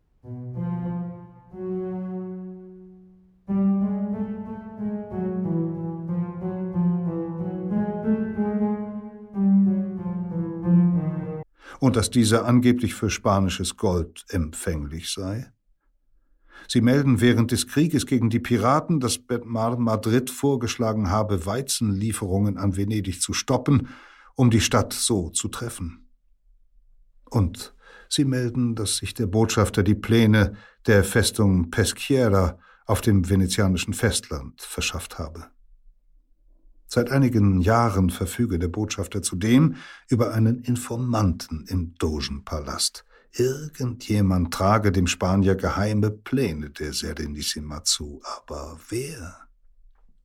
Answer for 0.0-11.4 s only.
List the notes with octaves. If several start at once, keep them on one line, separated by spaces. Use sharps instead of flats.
B2
F3
F#3
G3
G#3
A3
A3
G#3
F#3
E3
E3
F3
F#3
F3
E3
F#3
G#3
A3
G#3
G3
F#3
F3
E3
F3
D#3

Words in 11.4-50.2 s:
und dass dieser angeblich für spanisches Gold empfänglich sei. Sie melden während des Krieges gegen die Piraten, dass Betmar Madrid vorgeschlagen habe, Weizenlieferungen an Venedig zu stoppen, um die Stadt so zu treffen. Und Sie melden, dass sich der Botschafter die Pläne der Festung Peschiera auf dem venezianischen Festland verschafft habe. Seit einigen Jahren verfüge der Botschafter zudem über einen Informanten im Dogenpalast. Irgendjemand trage dem Spanier geheime Pläne der Serenissima zu, aber wer?